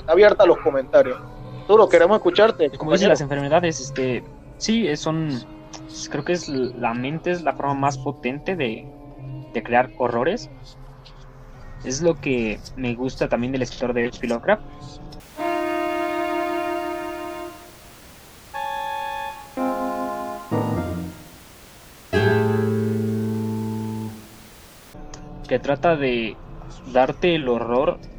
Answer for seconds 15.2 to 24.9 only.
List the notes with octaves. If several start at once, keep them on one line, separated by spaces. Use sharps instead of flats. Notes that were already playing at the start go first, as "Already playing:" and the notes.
D#4 F4
C#5 G#5 A5
G#3 C4 F4
A2 D#3 B3 D4 A#5
F2 D#4 F5
A2 A3 G4 G#4 E5